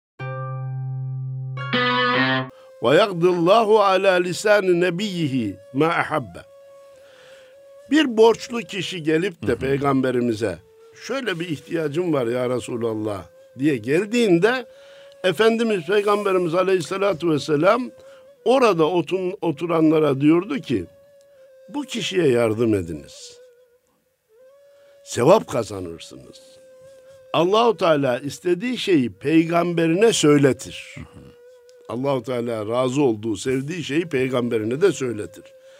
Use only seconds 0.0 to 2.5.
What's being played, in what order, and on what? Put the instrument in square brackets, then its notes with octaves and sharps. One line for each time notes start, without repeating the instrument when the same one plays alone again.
[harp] C3 G4
C#5 F6 G#6
[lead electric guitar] B3
[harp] C#6
[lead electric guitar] C3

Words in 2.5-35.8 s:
ve yagdillahu ala lisan nebiyhi ma ahabbe. Bir borçlu kişi gelip de peygamberimize şöyle bir ihtiyacım var ya Resulallah diye geldiğinde Efendimiz Peygamberimiz Aleyhisselatü Vesselam orada otun, oturanlara diyordu ki bu kişiye yardım ediniz. Sevap kazanırsınız. Allahu Teala istediği şeyi peygamberine söyletir. Allahu Teala razı olduğu, sevdiği şeyi peygamberine de söyletir.